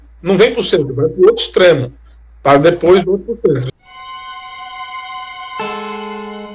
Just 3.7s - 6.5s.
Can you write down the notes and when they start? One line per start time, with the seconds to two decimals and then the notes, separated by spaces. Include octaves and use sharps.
3.85 F#5 C6
5.60 G#3 A4